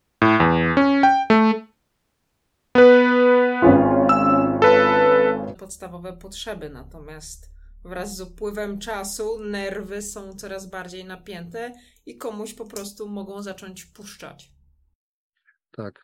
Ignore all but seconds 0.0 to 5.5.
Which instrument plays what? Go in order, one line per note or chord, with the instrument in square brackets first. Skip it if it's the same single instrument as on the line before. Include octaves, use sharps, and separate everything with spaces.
[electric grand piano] A2
E2
C#4
G5
A3
B3 B4
[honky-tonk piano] G#1 C#4 F4
[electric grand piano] E6
A4 B4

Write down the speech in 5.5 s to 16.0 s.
podstawowe potrzeby. Natomiast wraz z upływem czasu nerwy są coraz bardziej napięte i komuś po prostu mogą zacząć puszczać. Tak,